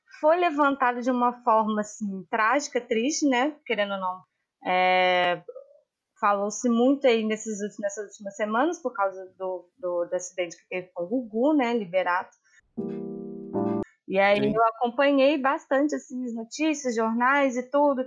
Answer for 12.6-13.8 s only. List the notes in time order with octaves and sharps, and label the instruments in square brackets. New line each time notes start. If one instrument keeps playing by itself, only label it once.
[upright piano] E3 G3 A#3
A2 G3 D4 F4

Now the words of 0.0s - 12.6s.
foi levantado de uma forma assim trágica, triste, né? Querendo ou não. É, falou-se muito aí nesses, nessas últimas semanas por causa do, do, do acidente que teve com o Gugu, né? Liberato.